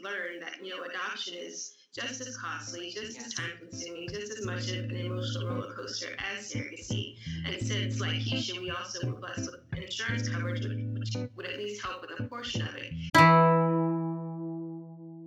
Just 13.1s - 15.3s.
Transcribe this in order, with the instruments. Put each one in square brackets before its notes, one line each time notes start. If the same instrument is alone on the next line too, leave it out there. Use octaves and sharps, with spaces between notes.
[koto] E3 E4